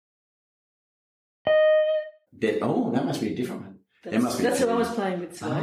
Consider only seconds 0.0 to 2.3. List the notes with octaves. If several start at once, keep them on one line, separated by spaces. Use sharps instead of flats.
D#5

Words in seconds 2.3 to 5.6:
they- oh, that must be a different one. That's, There must be that's who I was playing with today.